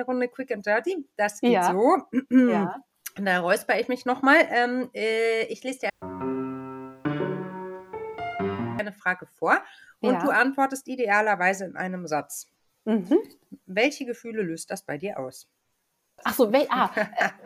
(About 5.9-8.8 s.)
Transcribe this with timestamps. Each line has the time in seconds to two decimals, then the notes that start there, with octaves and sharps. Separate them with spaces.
6.02 F#2
6.21 C3
7.05 D3
7.20 F#3
7.93 A4
8.18 F5
8.39 G2
8.59 A#2